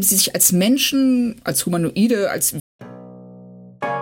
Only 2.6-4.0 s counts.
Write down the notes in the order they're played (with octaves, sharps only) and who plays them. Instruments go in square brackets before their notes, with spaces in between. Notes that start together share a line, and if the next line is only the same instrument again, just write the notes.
[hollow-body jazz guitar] B1
[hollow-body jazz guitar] C#3 F#3 A#3 [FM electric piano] D5 G#5 C#6